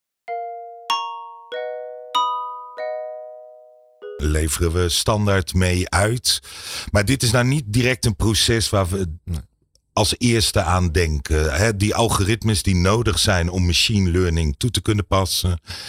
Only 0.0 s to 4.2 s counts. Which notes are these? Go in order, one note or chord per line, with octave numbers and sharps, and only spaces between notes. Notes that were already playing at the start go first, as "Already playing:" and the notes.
A#4 F5
A#5 C#6
B4 D#5 F#5
B5 D#6
B4 D#5 F#5
G#4 B4